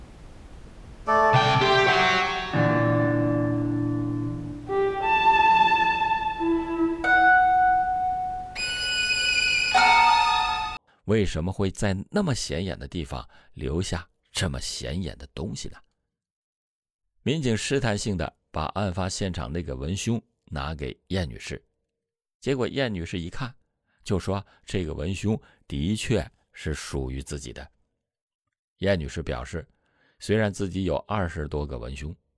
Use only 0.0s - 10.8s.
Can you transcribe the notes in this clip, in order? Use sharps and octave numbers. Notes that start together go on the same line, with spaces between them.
A3 A4 D5
C2 D5 G5 A5
G4 E5 C6
C#5 E5 F#5 G5
A#2 D3 E3 D4
G4
A5
E4
F#5
F#6 D#7
F#5 A5 A#5 D#6 F6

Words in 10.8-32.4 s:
为什么会在那么显眼的地方留下这么显眼的东西呢？民警试探性的。把案发现场那个文胸拿给燕女士，结果燕女士一看，就说这个文胸的确是属于自己的。燕女士表示，虽然自己有二十多个文胸，